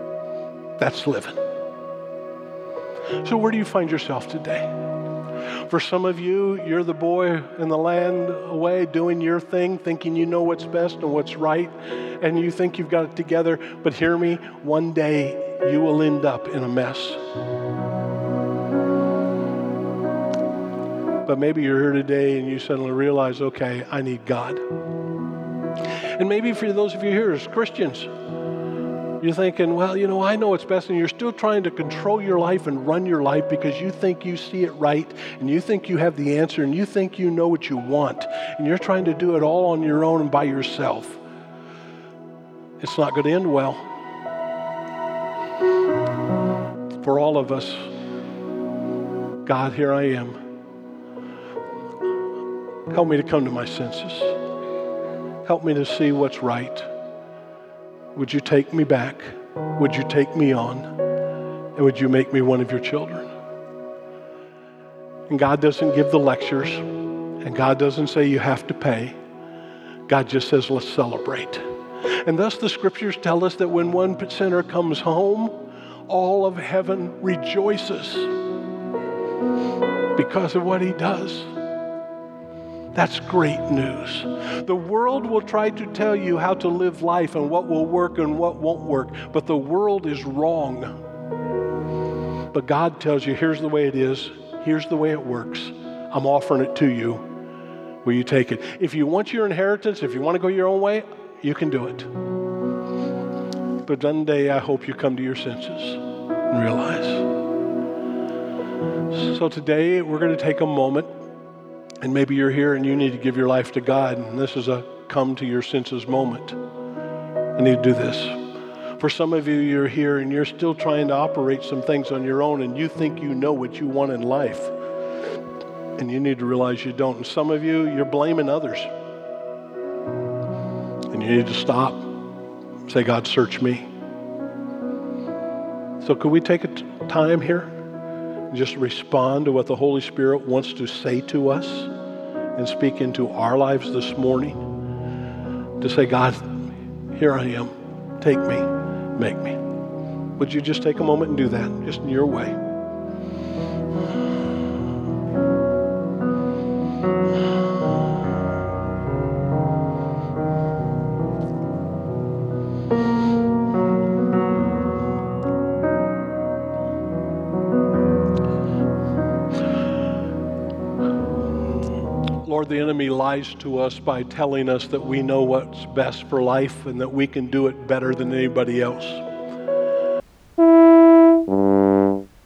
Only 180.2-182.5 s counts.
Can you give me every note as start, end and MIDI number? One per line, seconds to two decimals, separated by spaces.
180.59 181.43 64
181.49 182.19 43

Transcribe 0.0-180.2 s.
That's living. So, where do you find yourself today? For some of you, you're the boy in the land away doing your thing, thinking you know what's best and what's right, and you think you've got it together. But hear me, one day you will end up in a mess. But maybe you're here today and you suddenly realize, okay, I need God. And maybe for those of you here as Christians, you're thinking, well, you know, I know what's best, and you're still trying to control your life and run your life because you think you see it right, and you think you have the answer, and you think you know what you want, and you're trying to do it all on your own and by yourself. It's not going to end well. For all of us, God, here I am. Help me to come to my senses. Help me to see what's right. Would you take me back? Would you take me on? And would you make me one of your children? And God doesn't give the lectures, and God doesn't say you have to pay. God just says, let's celebrate. And thus the scriptures tell us that when one sinner comes home, all of heaven rejoices because of what he does. That's great news. The world will try to tell you how to live life and what will work and what won't work, but the world is wrong. But God tells you here's the way it is, here's the way it works. I'm offering it to you. Will you take it? If you want your inheritance, if you want to go your own way, you can do it. But one day I hope you come to your senses and realize. So today we're going to take a moment and maybe you're here and you need to give your life to God, and this is a come to your senses moment. I need to do this. For some of you, you're here and you're still trying to operate some things on your own, and you think you know what you want in life. And you need to realize you don't. And some of you, you're blaming others. And you need to stop. Say, God, search me. So, could we take a t- time here? Just respond to what the Holy Spirit wants to say to us and speak into our lives this morning. To say, God, here I am. Take me, make me. Would you just take a moment and do that, just in your way? The enemy lies to us by telling us that we know what's best for life and that we can do it better than anybody else.